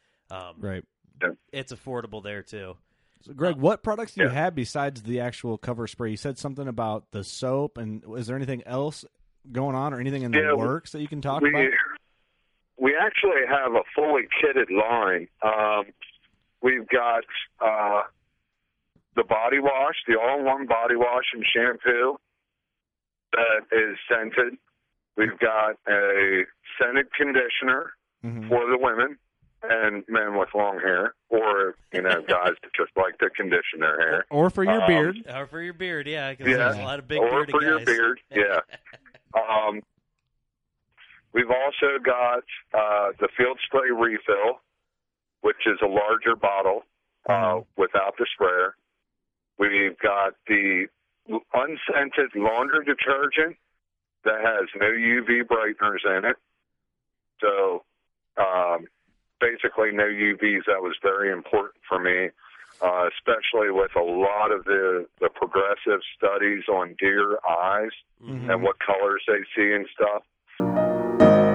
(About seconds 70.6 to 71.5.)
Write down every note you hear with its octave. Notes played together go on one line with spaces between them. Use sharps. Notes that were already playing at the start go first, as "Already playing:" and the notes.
Already playing: B1 A#2 F#3 A#3 D4
D#5
G#1 G#2 D#3 D#5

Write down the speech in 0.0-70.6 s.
um, Right. it's affordable there too So, Greg, what products do you Yeah. have besides the actual cover spray? You said something about the soap, and is there anything else going on or anything in the Yeah, works that you can talk we, about? We actually have a fully kitted line. Um, we've got uh, the body wash, the all-in-one body wash and shampoo that is scented. We've got a scented conditioner Mhm. for the women and men with long hair, or you know, guys that just like to condition their hair. Or for your Um, beard. Or for your beard, yeah, because Yeah, there's a lot of big or bearded for your beard, yeah. um, we've also got uh, the field spray refill, which is a larger bottle uh, without the sprayer. We've got the unscented laundry detergent that has no UV brighteners in it. So um, basically, no UVs. That was very important for me, uh, especially with a lot of the, the progressive studies on deer eyes Mhm. and what colors they see and stuff.